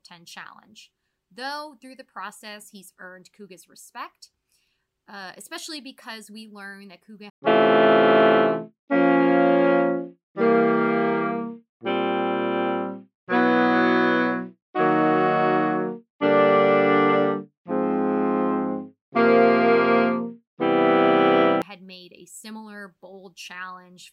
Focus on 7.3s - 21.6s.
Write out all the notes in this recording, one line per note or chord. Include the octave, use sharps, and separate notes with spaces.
C3 E3 A3 C#4 F4
F3 A#3 C#4
E3 G3 A#3
A#2 G3 C4
B2 F#3 B3 E4
D#3 F#3 A#3 D#4 F#4
D3 G3 A#3 D4
G#2 F3 G#3 C4
C3 F3 A#3
C3 E3 G3 B3 E4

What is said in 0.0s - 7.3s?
10 challenge. Though, through the process, he's earned Kuga's respect, uh, especially because we learn that Kuga